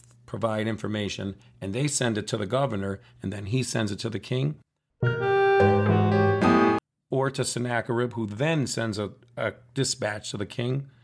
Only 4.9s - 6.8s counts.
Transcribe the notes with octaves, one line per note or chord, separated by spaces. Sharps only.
B2 A#4 F6
G4
G#2 B4 C5
E3 F#4 G#4
G4 C#5
A2 F#3 B3 G4 D#5 G#5 A5 D#6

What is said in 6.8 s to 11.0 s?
or to Sennacherib, who then sends a, a dispatch to the king.